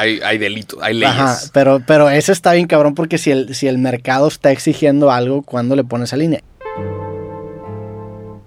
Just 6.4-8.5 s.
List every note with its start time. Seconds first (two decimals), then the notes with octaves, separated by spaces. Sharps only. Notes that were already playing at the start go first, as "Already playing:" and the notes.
6.61 A4 C5
6.76 G2 D#3 E3
7.63 G#2 F3 E5